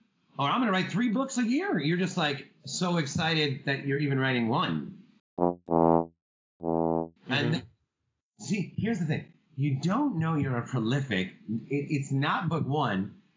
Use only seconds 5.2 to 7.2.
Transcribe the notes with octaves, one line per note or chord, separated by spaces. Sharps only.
F2
E2
E2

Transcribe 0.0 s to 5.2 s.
or I'm going to write three books a year. You're just like so excited that you're even writing one.